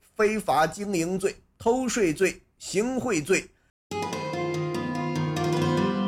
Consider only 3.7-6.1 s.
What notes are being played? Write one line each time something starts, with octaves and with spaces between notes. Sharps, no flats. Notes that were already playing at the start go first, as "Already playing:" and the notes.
G#4
B4
D#3 C5
F4
D#3
B3
F4
D#3
F4 D5
C5
B4
B3
C5
G3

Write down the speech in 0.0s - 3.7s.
非法经营罪、偷税罪、行贿罪，